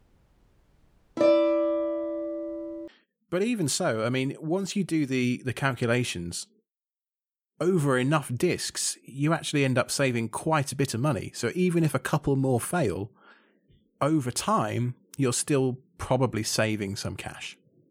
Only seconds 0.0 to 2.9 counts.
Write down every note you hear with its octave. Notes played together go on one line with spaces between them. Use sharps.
E4 D5